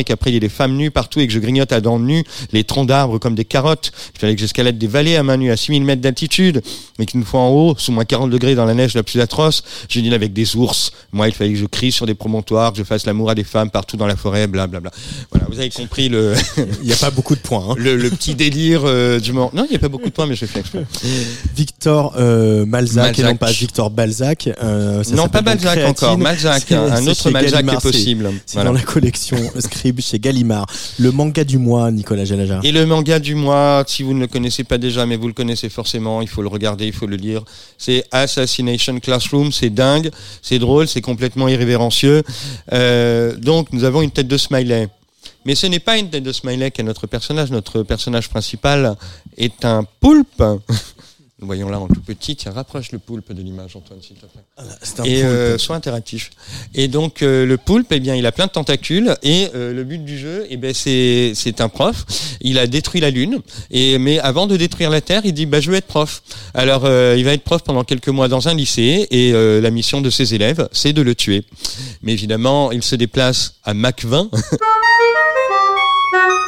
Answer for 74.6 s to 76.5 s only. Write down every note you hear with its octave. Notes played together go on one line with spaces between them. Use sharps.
A4
A#5
A#4
D#5
C5
G4
C#6
F#4
D#6